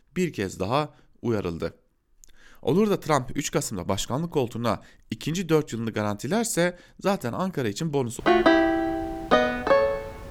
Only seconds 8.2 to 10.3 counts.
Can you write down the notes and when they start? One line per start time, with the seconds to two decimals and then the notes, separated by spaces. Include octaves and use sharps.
8.26 A3 F4 F#4
8.46 E4 G4
9.31 B3 D#5
9.67 A4 C#5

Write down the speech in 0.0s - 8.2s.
bir kez daha uyarıldı. Olur da Trump 3 Kasım'da başkanlık koltuğuna ikinci 4 yılını garantilerse zaten Ankara için bonus